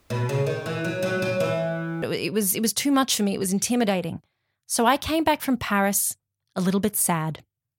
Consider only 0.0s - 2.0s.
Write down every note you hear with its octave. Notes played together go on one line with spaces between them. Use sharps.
B2
C#3
D#3
E3
F#3
F#3
F#3
E3